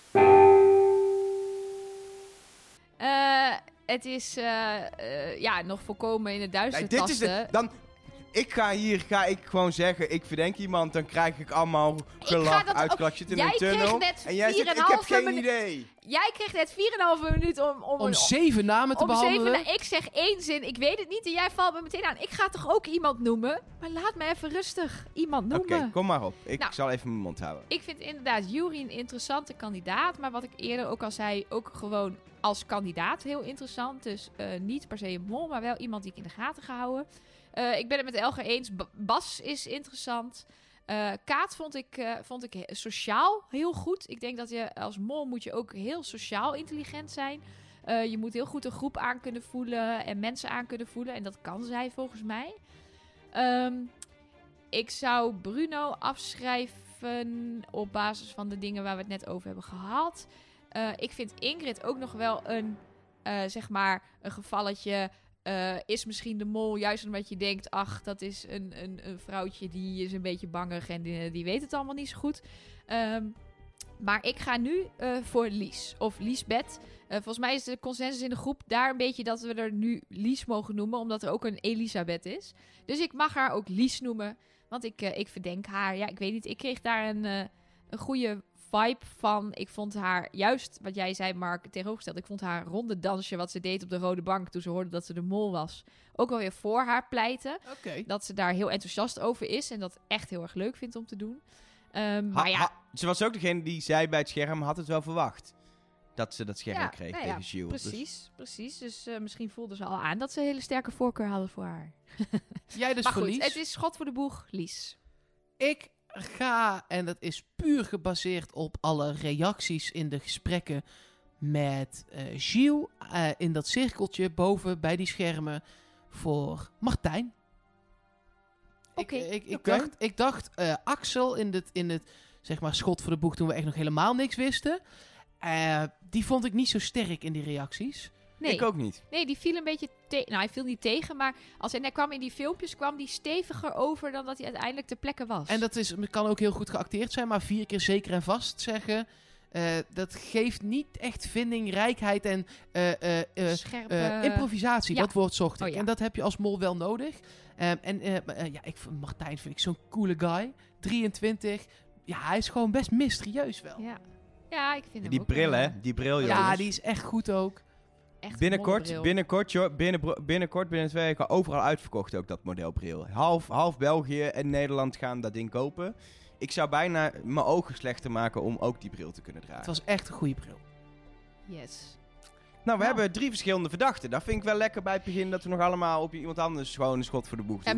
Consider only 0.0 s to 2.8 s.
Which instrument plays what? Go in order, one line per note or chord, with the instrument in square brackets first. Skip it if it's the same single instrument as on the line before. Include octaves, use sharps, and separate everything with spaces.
[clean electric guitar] G4 F#5 G5 A5